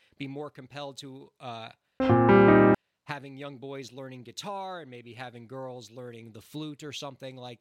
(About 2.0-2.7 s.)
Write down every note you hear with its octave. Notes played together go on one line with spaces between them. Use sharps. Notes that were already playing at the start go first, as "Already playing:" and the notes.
Already playing: C4
A#2
G3
D#4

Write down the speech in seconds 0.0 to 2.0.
be more compelled to. Uh,